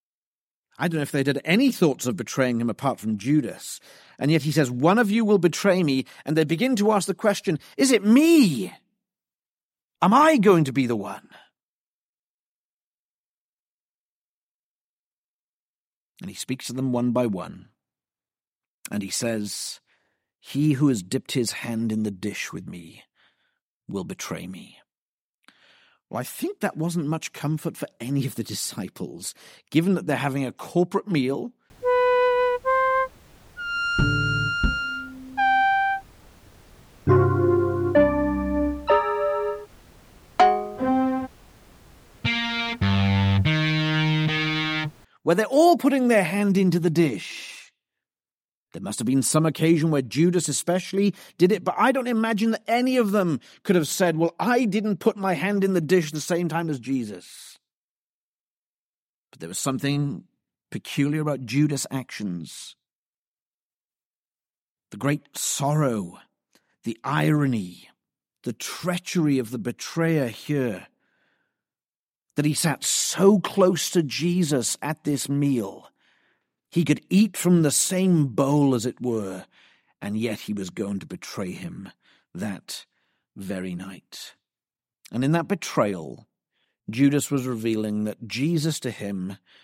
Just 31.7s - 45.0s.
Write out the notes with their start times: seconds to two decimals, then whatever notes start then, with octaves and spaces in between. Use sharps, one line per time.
31.83 B4
32.65 C5
33.59 F6
33.99 A1 D3
34.64 C4
35.39 G5
37.07 G2 C3 F4 F#4
37.95 C2 D4 D5
38.87 G#4 D5 A#5 E6
40.40 G#3 F#4
40.78 C4
42.26 A#3
42.82 G2
43.46 D#3
44.28 D#3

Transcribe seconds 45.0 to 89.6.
where they're all putting their hand into the dish. There must have been some occasion where Judas especially did it, but I don't imagine that any of them could have said, Well, I didn't put my hand in the dish at the same time as Jesus. But there was something peculiar about Judas' actions. The great sorrow, the irony, the treachery of the betrayer here. That he sat so close to Jesus at this meal. He could eat from the same bowl, as it were, and yet he was going to betray him that very night. And in that betrayal, Judas was revealing that Jesus to him